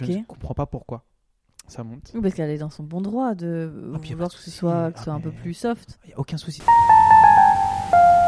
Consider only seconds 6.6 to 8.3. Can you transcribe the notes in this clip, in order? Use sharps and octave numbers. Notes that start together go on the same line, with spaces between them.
A#5
A5
A5
G#5
G5
F5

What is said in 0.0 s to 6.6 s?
Je ne comprends pas pourquoi. Ça monte. Oui, parce qu'elle est dans son bon droit de Ah, vouloir que ce soit, que Ah, soit un peu plus soft. Il n'y a aucun souci.